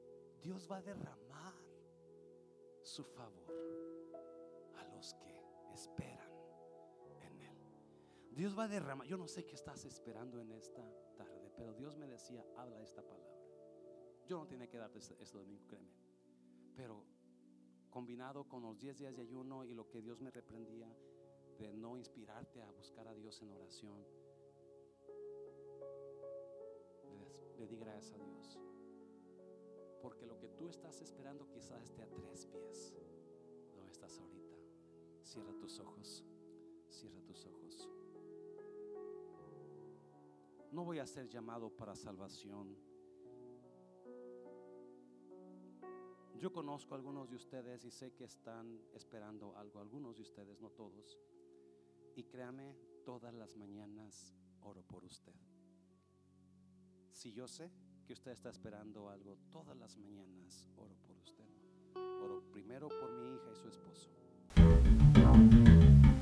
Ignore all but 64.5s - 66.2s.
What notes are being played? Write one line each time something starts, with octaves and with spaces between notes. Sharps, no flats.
E2
B1
A1
D3
B1
A2
A#2
E2
C#2
C4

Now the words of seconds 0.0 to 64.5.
Dios va a derramar su favor a los que esperan en Él. Dios va a derramar, yo no sé qué estás esperando en esta tarde, pero Dios me decía, habla esta palabra. Yo no tenía que darte este, este domingo, créeme. Pero combinado con los 10 días de ayuno y lo que Dios me reprendía de no inspirarte a buscar a Dios en oración, le, di gracias a Dios. Porque lo que tú estás esperando quizás esté a tres pies. No estás ahorita. Cierra tus ojos. Cierra tus ojos. No voy a ser llamado para salvación. Yo conozco a algunos de ustedes y sé que están esperando algo. Algunos de ustedes, no todos. Y créame, todas las mañanas oro por usted. Si yo sé que usted está esperando algo todas las mañanas, oro por usted. Oro primero por mi hija y su esposo